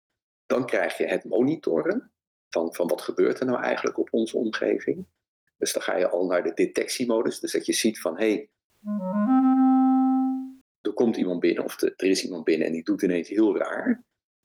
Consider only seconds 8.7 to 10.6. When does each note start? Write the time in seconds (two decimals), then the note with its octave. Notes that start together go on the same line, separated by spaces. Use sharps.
8.85 G#3
8.98 F#3
9.12 G#3
9.26 C4
9.40 C4
9.55 C4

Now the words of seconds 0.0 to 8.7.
Dan krijg je het monitoren van, van wat gebeurt er nou eigenlijk op onze omgeving. Dus dan ga je al naar de detectiemodus. Dus dat je ziet van, hé, hey,